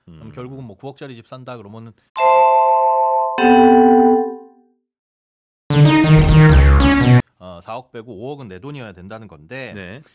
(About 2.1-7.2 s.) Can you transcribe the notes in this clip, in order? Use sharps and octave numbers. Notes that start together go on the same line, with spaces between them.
C5 E5 A5 C6
B3 C4 G4 A4 F#5 G5
D3
D#4
D#3
E1
D#3
C#2
C#4
B2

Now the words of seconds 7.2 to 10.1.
어, 4억 빼고 5억은 내 돈이어야 된다는 건데 네.